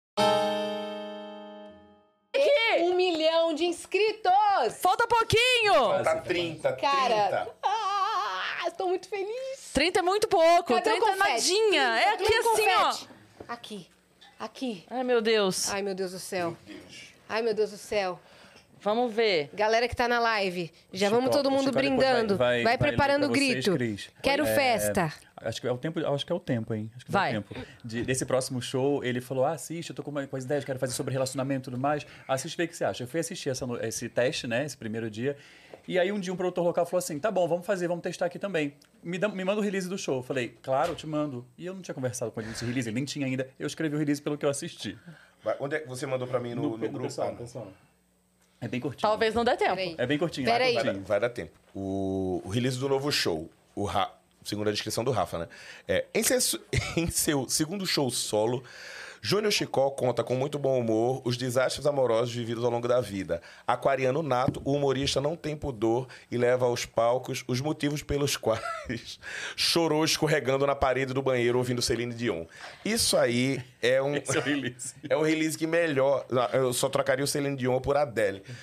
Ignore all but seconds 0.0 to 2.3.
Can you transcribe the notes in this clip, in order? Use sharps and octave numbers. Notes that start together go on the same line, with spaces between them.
G#3 D#4 A4 G5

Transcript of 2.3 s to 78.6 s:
aqui! um milhão de inscritos! Falta pouquinho! Tá 30, Cara, 30. Ah, estou muito feliz. 30 é muito pouco. Cadê o 30 é nadinha. É Cadê aqui o assim, ó. Aqui, aqui. Ai, meu Deus. Ai, meu Deus do céu. Ai, meu Deus do céu. Vamos ver. Galera que tá na live, já vamos todo mundo brindando. Vai, vai- vai- vai preparando o vocês, grito. Cris. Quero É, festa. Acho que é o tempo, acho que é o tempo, hein? Acho que Vai. dá tempo. De- desse próximo show, ele falou: ah, assiste, eu tô com, uma, com as ideias, quero fazer sobre relacionamento e tudo mais. Assiste, vê o que você acha. Eu fui assistir essa esse teste, né? Esse primeiro dia. E aí um dia um produtor local falou assim: tá bom, vamos fazer, vamos testar aqui também. Me, dá- me manda o release do show. Eu falei, claro, eu te mando. E eu não tinha conversado com ele nesse release, ele nem tinha ainda. Eu escrevi o release pelo que eu assisti. Vai, Onde é que você mandou pra mim no, no, grupo? pessoal, Ah, pessoal. É bem curtinho. Talvez não dê tempo. Peraí. É bem curtinho. Pera é aí. Vai, dar, vai dar tempo. O, o release do novo show, o Ra, segundo a descrição do Rafa, né? É, em, seu, em seu segundo show solo, Júnior Chicó conta com muito bom humor os desastres amorosos vividos ao longo da vida. Aquariano nato, o humorista não tem pudor e leva aos palcos os motivos pelos quais chorou escorregando na parede do banheiro ouvindo Celine Dion. Isso aí é um... Esse é o release. É o release que melhor. Eu só trocaria o Celine Dion por Adele.